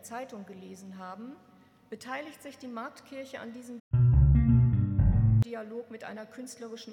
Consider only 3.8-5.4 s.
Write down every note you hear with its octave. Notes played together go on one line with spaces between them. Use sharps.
B2
C#2
A#3
B2
G2
F1
A2